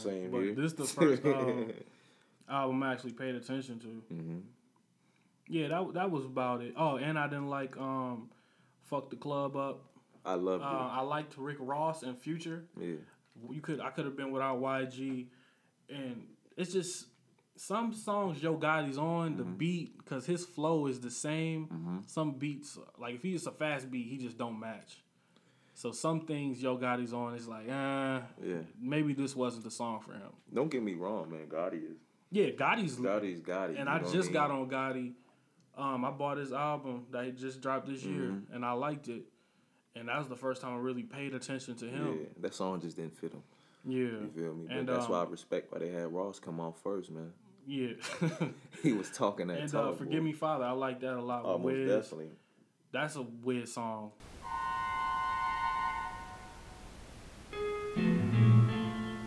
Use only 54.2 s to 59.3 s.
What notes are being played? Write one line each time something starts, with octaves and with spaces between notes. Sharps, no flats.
F#5 A5 A#5 C6
G#4
F3 A3 B3 F4 F#4
G#2
A#2 G#3 A3 E4
A3 F4